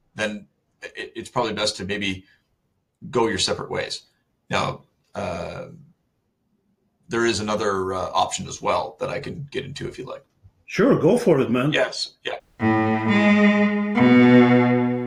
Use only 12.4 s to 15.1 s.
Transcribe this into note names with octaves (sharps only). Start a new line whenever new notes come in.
A2
G#3
B2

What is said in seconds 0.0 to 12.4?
then it, it's probably best to maybe go your separate ways. Now, uh, there is another uh, option as well that I can get into if you like. Sure, go for it, man. Yes, yeah.